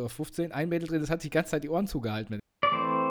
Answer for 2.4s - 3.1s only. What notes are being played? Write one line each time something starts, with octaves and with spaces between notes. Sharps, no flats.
D5
E3 A3 C4 C5